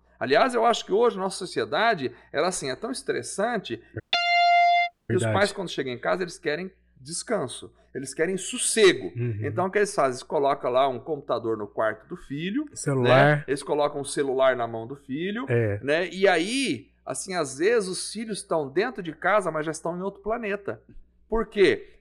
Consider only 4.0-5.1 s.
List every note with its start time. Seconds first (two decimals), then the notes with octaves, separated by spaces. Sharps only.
4.14 F5